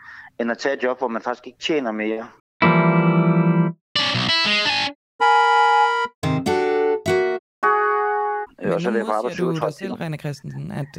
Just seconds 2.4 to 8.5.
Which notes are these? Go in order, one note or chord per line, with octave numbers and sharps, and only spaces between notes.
E3 F3 G3 A#3 E4
C#4 D5
B1
E4
G#3
D4 G#5
A#4 G#5 B5
G#2 C3 D#3 C5
D4 F#4 G4 A4
A#3 F#4 E5
F#4 G#4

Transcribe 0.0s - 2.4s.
end at tage et job, hvor man faktisk ikke tjener mere.